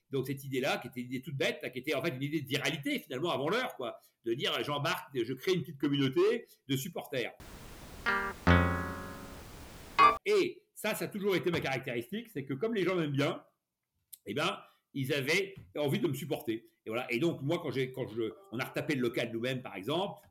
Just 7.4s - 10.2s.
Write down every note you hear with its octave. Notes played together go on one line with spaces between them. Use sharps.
G3 A#3
F2 F#3 G#3 C#4
D#3 G#4 C#6 D6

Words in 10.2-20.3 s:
Et ça, ça a toujours été ma caractéristique, c'est que comme les gens m'aiment bien, eh ben ils avaient envie de me supporter. Et voilà. Et donc moi, quand j'ai, quand je, on a retapé le local nous-mêmes, par exemple,